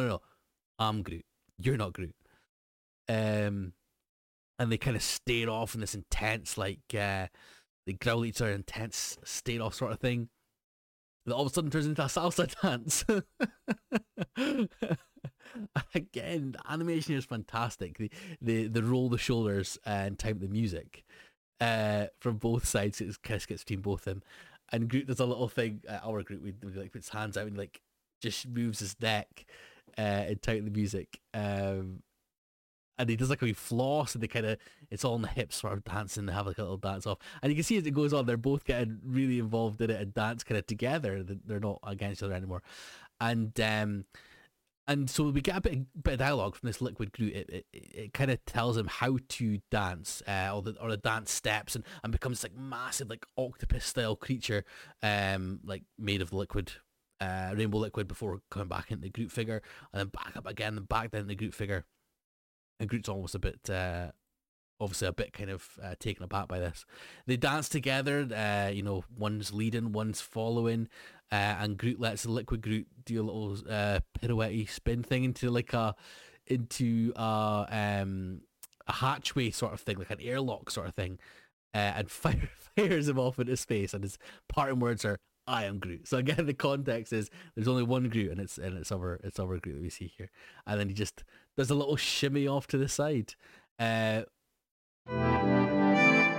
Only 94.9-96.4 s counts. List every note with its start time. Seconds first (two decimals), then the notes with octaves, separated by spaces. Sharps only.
95.08 E2 B2 A3 E4 G4 B4
95.36 B2 G3 D4 G4
95.65 D3 G3 D4 G4
95.92 E3 A3 C4 E4 D5